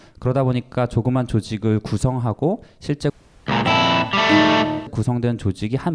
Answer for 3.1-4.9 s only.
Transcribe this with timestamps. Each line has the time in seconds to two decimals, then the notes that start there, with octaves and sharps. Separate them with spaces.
3.48 C#2 A#2
3.65 F2 A#2 E4 G5 A5
4.13 G3 A3
4.29 D#2 A#2 D#4